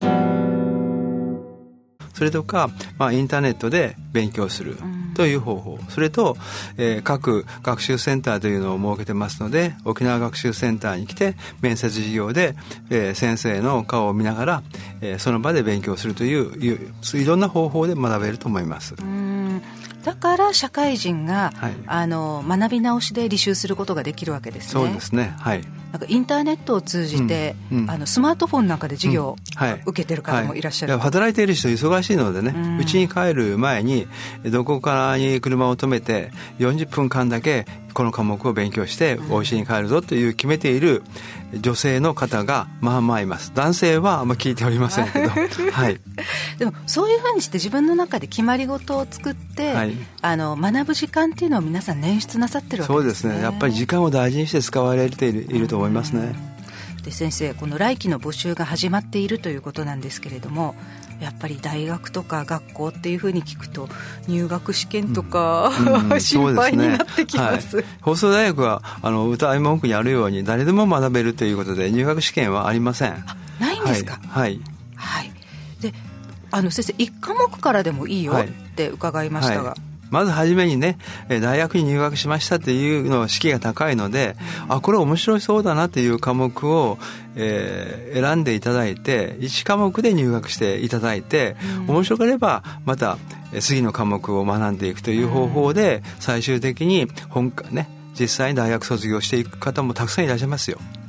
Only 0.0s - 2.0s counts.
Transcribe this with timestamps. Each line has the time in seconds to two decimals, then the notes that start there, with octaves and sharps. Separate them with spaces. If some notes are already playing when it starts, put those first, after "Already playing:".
0.01 G#2 B2 F3 G3 B3 C4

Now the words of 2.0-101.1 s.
それとか、まあ、インターネットで勉強する、うん。という方法。それと、えー、各学習センターというのを設けてますので沖縄学習センターに来て面接授業で、えー、先生の顔を見ながら、えー、その場で勉強するといういろんな方法で学べると思います。だから社会人が、はい、あの学び直しで履修することができるわけですね。そうですね。はい。なんかインターネットを通じて、うんうん、あのスマートフォンなんかで授業を受けてる方もいらっしゃる、はい。はい、働いている人忙しいのでねうち、に帰る前に どこかに車を止めて40分間だけこの科目を勉強してお家に帰るぞという決めている 女性の方がまあまあいます。男性はあんま聞いておりませんけど。はい。でもそういうふうにして自分の中で決まり事を作って、はい、あの学ぶ時間っていうのを皆さん捻出なさってるわけですね。そうですね。やっぱり時間を大事にして使われているいると思いますね。で先生この来期の募集が始まっているということなんですけれどもやっぱり大学とか学校っていうふうに聞くと入学試験とか、うんうん、 心配になってきます、ね。はい、放送大学はあの歌い文句にあるように誰でも学べるということで入学試験はありません。ないんですか？はい、はい、で あの先生1科目からでもいいよって伺いましたが、はいまず初めにね、大学に入学しましたっていうの士気が高いので、あ、これ面白そうだなっていう科目を、えー、選んでいただいて、1科目で入学していただいて、面白ければまた 次の科目を学んでいくという方法で、最終的に本ね、実際に大学卒業していく方もたくさんいらっしゃいますよ。